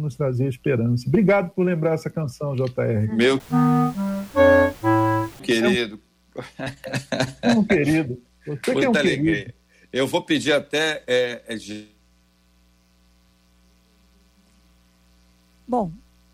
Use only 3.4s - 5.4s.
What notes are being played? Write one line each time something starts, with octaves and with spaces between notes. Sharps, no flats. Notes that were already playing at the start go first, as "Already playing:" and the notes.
D#3 B3
G3
F2 D4 C#5
A2 E4